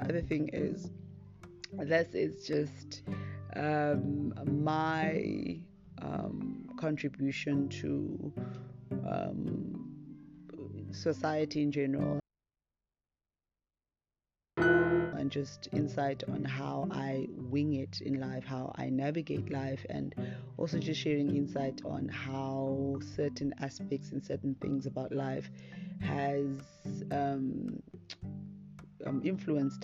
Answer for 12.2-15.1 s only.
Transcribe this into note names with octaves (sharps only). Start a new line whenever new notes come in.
E1 E3 F4 F#6